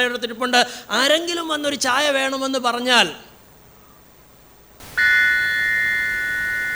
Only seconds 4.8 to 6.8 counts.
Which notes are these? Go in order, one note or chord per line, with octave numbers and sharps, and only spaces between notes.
F#6 A6 A#6 C7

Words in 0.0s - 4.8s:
എടുത്തിട്ടുണ്ട് ആരെങ്കിലും വന്നൊരു ചായ വേണമെന്ന് പറഞ്ഞാൽ